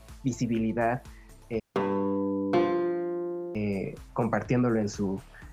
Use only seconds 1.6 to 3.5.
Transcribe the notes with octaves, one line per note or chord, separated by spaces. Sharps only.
G2
F3